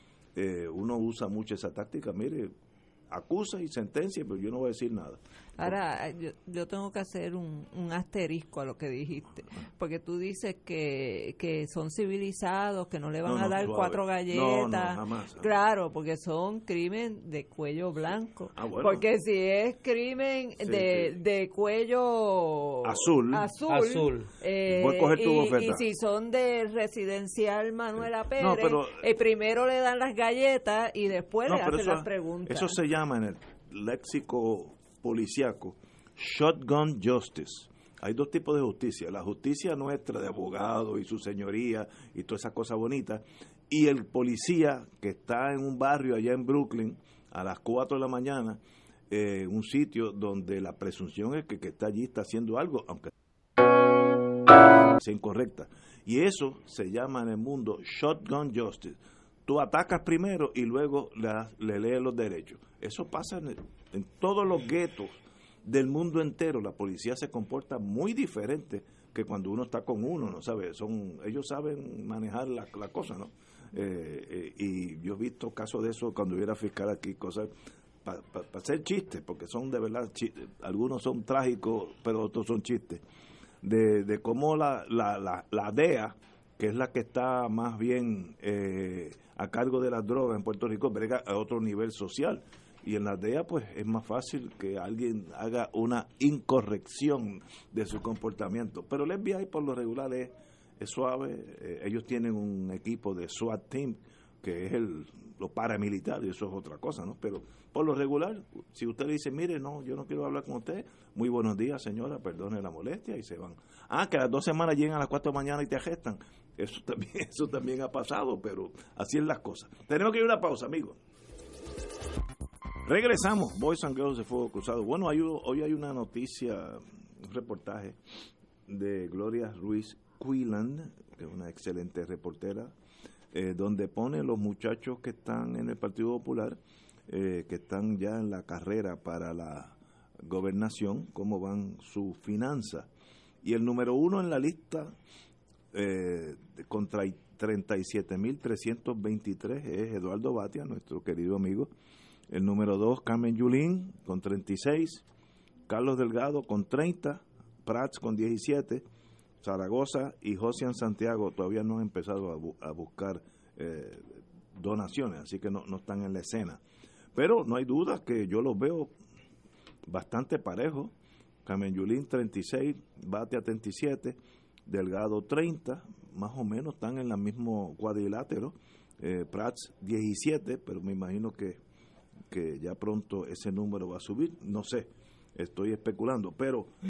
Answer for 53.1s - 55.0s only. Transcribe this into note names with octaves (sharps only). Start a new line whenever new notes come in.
B2 C#4
A#2 C#3 E4 E5 F#5 D6 E6
B3